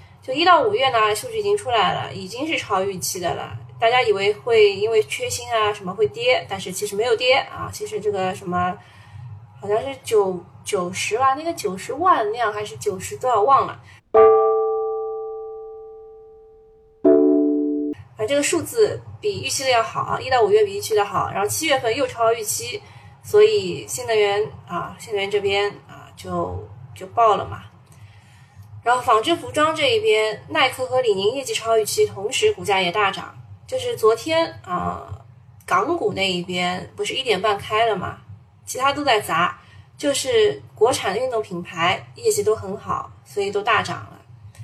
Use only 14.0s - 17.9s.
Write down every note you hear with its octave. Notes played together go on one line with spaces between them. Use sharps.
A4 E5 G5 D6
D4 F#4 A4 E5